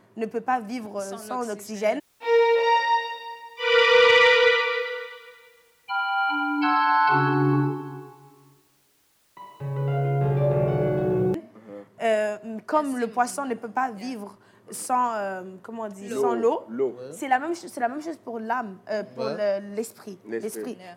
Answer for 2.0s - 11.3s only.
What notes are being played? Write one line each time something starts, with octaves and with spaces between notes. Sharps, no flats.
A#4
A#5
A#4 B4 B5 D6
G5 B5 F6
D4
F#5 A5 C6 E6 F#6 G#6
C#3 C#4 D4 F#4
B5
C#3
B4
F5
F4
B1
D5
D#1
F#5
F#3
F#4
B2